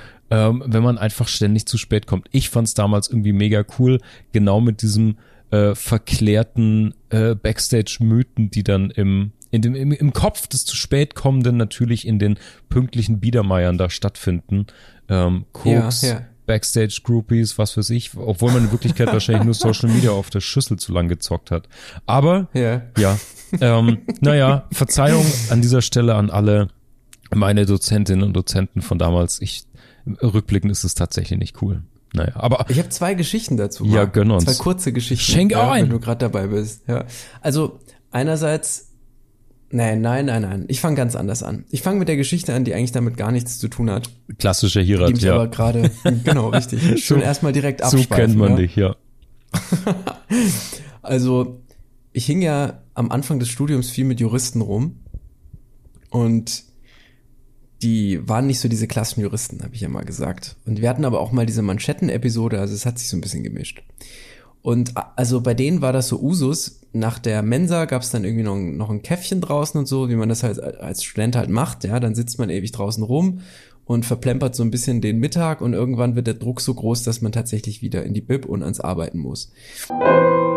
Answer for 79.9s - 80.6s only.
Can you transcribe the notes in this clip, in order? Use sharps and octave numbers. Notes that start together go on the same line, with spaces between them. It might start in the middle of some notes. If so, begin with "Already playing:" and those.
Already playing: E3 B3 G5
B4
E3 C5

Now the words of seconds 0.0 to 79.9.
ähm, wenn man einfach ständig zu spät kommt. Ich fand es damals irgendwie mega cool, genau mit diesem äh, verklärten äh, Backstage-Mythen, die dann im in dem, im, im Kopf des zu spät kommenden natürlich in den pünktlichen Biedermeiern da stattfinden. Ähm, Koks, ja, ja. Backstage-Groupies, was für sich, obwohl man in Wirklichkeit wahrscheinlich nur Social Media auf der Schüssel zu lang gezockt hat. Aber ja, ja ähm, naja, Verzeihung an dieser Stelle an alle meine Dozentinnen und Dozenten von damals. Ich rückblickend ist es tatsächlich nicht cool. Naja, aber ich habe zwei Geschichten dazu. Ja, gönn uns. Zwei kurze Geschichten. Schenk ja, ein. Wenn du gerade dabei bist. Ja. Also einerseits Nein, nein, nein, nein. Ich fange ganz anders an. Ich fange mit der Geschichte an, die eigentlich damit gar nichts zu tun hat. Klassischer Hierat, die mich ja. aber gerade, genau, richtig. Schön so, erstmal direkt abschweifen. So kennt man ja? dich, ja. also, ich hing ja am Anfang des Studiums viel mit Juristen rum und die waren nicht so diese klassischen Juristen, habe ich ja mal gesagt. Und wir hatten aber auch mal diese Manschetten-Episode, also es hat sich so ein bisschen gemischt. Und also bei denen war das so Usus. Nach der Mensa gab es dann irgendwie noch, noch ein Käffchen draußen und so, wie man das halt als Student halt macht. Ja, dann sitzt man ewig draußen rum und verplempert so ein bisschen den Mittag und irgendwann wird der Druck so groß, dass man tatsächlich wieder in die Bib und ans Arbeiten muss.